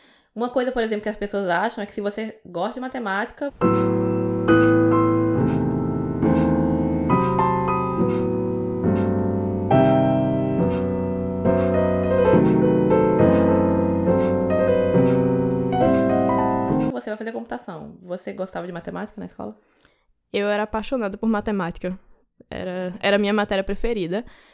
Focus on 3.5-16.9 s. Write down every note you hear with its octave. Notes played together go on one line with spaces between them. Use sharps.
A2 F#3 B3 C6 E6
A2 E3 B3 D#6 F#6
C6 E6
E2 C3 D#3 A3
E2 D#3 A3 C4
C3 F#3 C4 B5 D#6
A5 C6
B5 D#6
A2 F#3 B3
G2 F#3 A3 C4
C3 D#3 G3 E5 G5
F#2 F#3 B3
F#2 F#3 B3 C5 E5
B4 D#5
D#5
C5
B4
A4 C5
C3 D#3 F#3 A3
B4
A4 C5
F#2 E3 A3 C4 B4 D#5
A4 C5
B4
G2 F#3 C4 A4 C5
D#5
C5
B4 D#5
C3 F#3 B3
F#5
A2 G3 C4 C5 E5
D#5 F#5
B5
F#5 A5
D#3 A3 C4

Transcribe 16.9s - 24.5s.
você vai fazer computação. Você gostava de matemática na escola? Eu era apaixonada por matemática. Era, era a minha matéria preferida.